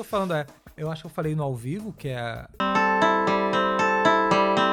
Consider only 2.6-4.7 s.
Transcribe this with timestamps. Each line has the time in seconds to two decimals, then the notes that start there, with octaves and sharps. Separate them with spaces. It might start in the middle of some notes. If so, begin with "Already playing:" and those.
Already playing: G3 C4
2.75 A4
3.02 E4
3.27 G3
3.53 C4
3.79 A4
4.05 E4
4.31 G3
4.57 C4